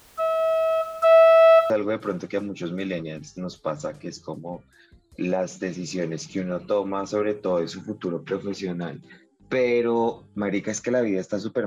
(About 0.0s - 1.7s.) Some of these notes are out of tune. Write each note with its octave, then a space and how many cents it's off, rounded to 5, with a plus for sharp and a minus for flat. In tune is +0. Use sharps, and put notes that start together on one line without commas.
E5 -30
E5 -10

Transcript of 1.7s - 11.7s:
algo de pronto que a muchos millennials nos pasa, que es como las decisiones que uno toma, sobre todo de su futuro profesional. Pero, marica, es que la vida está súper